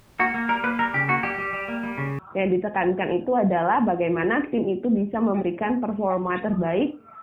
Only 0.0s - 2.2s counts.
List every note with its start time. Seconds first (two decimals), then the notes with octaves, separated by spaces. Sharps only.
0.20 A#3 F#4
0.34 A#3
0.49 G3 A#4
0.64 A#3 B4
0.79 G3 A#4
0.94 C#3 G4
1.08 A#3 F#4
1.23 G3 G4
1.38 G3
1.53 G3
1.68 A#3
1.83 G3
1.98 C#3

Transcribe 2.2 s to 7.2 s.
yang ditekankan itu adalah bagaimana tim itu bisa memberikan performa terbaik